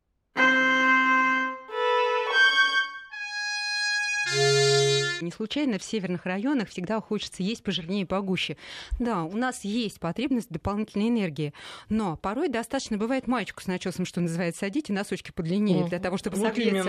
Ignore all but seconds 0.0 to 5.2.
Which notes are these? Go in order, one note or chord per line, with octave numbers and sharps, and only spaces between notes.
C4 C5
A4 B4
C#6 G6
G#5
C#3 F4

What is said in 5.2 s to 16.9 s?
Не случайно в северных районах всегда хочется есть пожирнее и погуще. Да, у нас есть потребность дополнительной энергии, но порой достаточно бывает маечку с начесом, что называется, садить и носочки подлиннее для того, чтобы вот согреться.